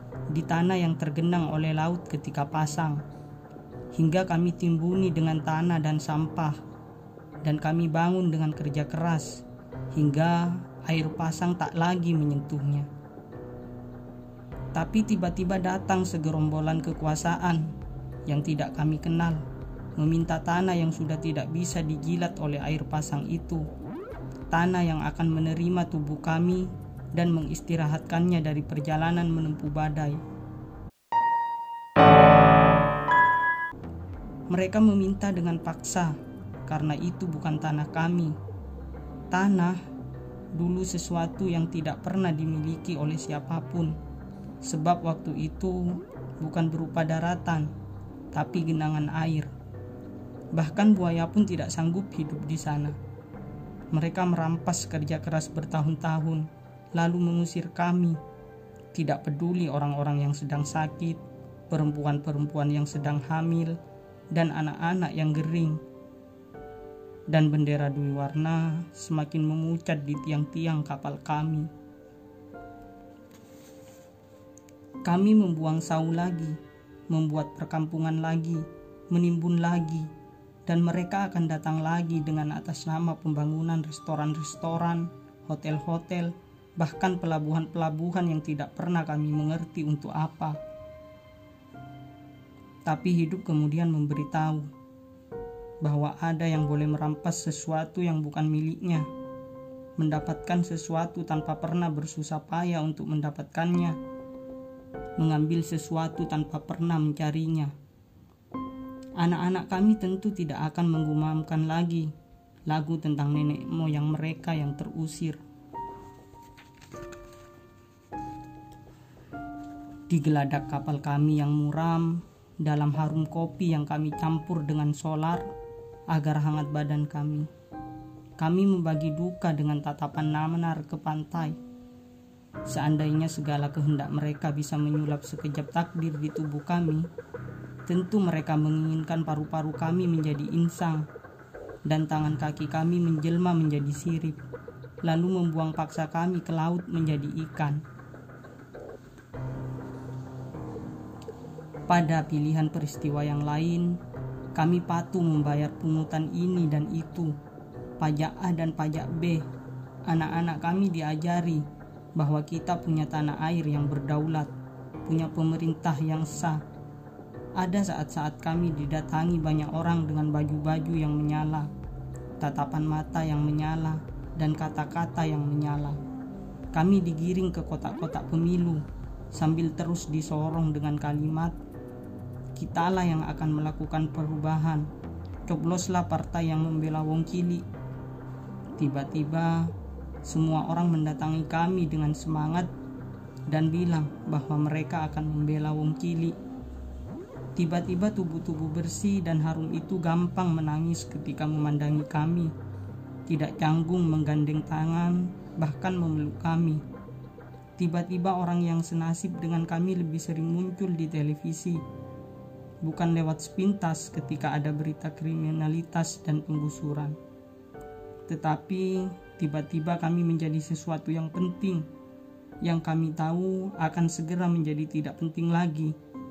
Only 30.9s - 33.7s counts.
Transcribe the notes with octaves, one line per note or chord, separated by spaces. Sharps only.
A#5
A1 D3 D5 F#5
B5 G#6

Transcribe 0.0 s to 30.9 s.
di tanah yang tergenang oleh laut ketika pasang hingga kami timbuni dengan tanah dan sampah, dan kami bangun dengan kerja keras hingga air pasang tak lagi menyentuhnya. Tapi tiba-tiba datang segerombolan kekuasaan yang tidak kami kenal, meminta tanah yang sudah tidak bisa dijilat oleh air pasang itu, tanah yang akan menerima tubuh kami dan mengistirahatkannya dari perjalanan menempuh badai.